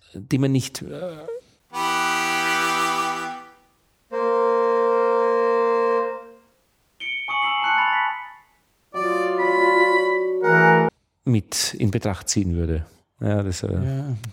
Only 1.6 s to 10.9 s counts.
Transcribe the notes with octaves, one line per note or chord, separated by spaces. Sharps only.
E3 B3 G4
A#3 C5
C#7 D7 G7
G#5 C#6 D#6 C#7 F#7
G#5 A#5 E6 C7 F#7
A5 C6 F#6 C7 C#7
B5 A6 F7
B6
F#3 F4 D5 D#5
D4 C#5 B5
E3 A3 G#4 A#4 F#5